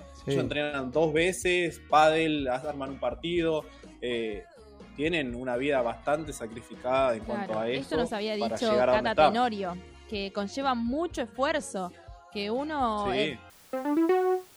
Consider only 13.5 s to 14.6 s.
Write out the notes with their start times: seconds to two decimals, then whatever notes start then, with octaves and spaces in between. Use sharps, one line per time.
13.73 C4
13.85 D4
13.97 E4
14.09 F#4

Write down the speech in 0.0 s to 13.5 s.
Sí. Ellos entrenan dos veces, pádel, arman un partido. eh, tienen una vida bastante sacrificada en cuanto a eso. esto nos había para dicho llegar a donde Cata. Tenorio, que conlleva mucho esfuerzo, que uno Sí.